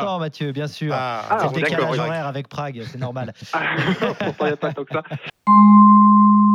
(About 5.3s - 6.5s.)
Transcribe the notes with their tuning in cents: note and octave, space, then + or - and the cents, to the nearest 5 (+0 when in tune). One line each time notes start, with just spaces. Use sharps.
G#3 -5 C6 +0